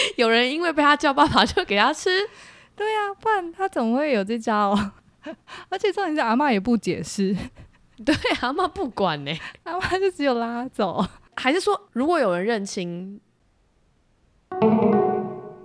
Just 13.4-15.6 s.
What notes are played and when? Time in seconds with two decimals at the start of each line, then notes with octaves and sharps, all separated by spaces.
14.52 F#4
14.62 A3
14.72 A#3
14.82 G#3
14.93 F#4